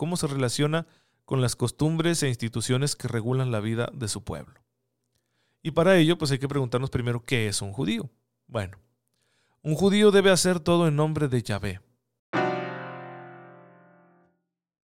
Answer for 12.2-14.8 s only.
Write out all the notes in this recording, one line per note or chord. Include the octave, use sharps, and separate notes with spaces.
C3 F3 G3 D4 D#4 F#4